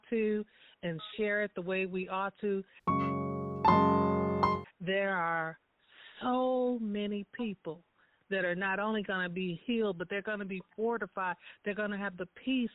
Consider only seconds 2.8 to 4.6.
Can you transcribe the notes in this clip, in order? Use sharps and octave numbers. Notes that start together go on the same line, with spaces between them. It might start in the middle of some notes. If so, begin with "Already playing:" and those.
F#2 C#3 G#3 C#6
A5
F#2 C#3 G#3 C6
C6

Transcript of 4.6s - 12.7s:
there are so many people that are not only going to be healed, but they're going to be fortified. They're going to have the peace